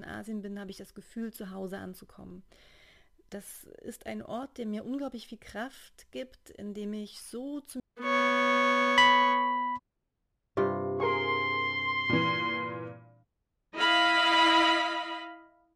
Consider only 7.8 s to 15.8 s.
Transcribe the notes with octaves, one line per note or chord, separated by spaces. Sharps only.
B3 C#5
B5
G2 C3 F4
G#4 A#4 C6
A#2 E3
E4 D#5 F5 B5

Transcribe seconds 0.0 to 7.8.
in Asien bin, habe ich das Gefühl, zu Hause anzukommen. Das ist ein Ort, der mir unglaublich viel Kraft gibt, in dem ich so zu